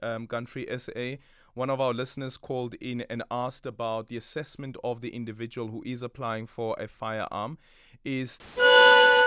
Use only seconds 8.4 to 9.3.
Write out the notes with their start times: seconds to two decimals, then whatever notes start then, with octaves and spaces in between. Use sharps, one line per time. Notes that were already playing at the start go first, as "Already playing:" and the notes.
8.60 B4 C#5 A5 F#6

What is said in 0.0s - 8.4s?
um, Gunfree SA. One of our listeners called in and asked about the assessment of the individual who is applying for a firearm. Is